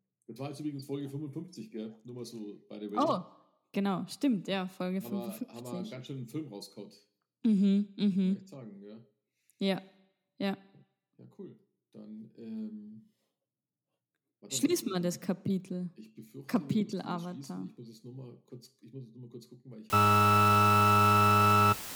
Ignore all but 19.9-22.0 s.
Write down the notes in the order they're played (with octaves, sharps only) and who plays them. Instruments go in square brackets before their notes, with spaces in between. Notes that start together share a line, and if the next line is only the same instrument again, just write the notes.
[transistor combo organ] G#2 E6